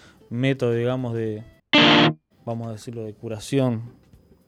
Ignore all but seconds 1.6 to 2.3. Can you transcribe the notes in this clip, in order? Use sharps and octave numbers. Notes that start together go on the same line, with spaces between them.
D#3 A#3 D4 F4